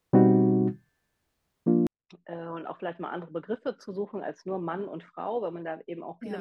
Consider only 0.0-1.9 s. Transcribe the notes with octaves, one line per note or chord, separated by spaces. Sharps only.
B2 G3 C4 D#4 F#4
F3 A#3 D4 F4